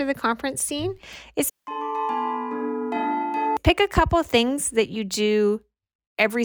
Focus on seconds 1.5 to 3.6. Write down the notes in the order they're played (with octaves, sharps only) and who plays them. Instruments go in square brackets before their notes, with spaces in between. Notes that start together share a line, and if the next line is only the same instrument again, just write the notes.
[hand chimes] D4 A4 A5 C6
B5 D6
A5 C6
B3 E4 A4 G#5 B5
B3 D4 A4
A3 D4 F4 F5 A5
D4 A4 F5 A5